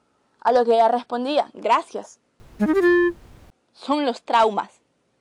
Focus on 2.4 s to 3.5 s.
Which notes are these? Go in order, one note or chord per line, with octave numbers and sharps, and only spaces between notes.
G#3
D#4
G4
F4